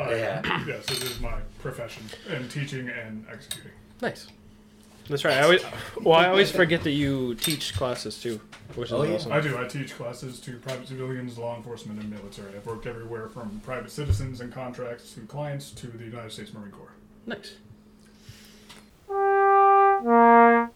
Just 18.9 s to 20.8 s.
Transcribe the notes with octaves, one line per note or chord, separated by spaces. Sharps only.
G4
A#3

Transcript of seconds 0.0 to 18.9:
I- Yeah. yes, it is my profession, and teaching and executing. nice. That's right. I always, well, I always forget that you teach classes too, which is Oh, yeah. awesome. I do. I teach classes to private civilians, law enforcement, and military. I've worked everywhere from private citizens and contracts to clients to the United States Marine Corps. Nice.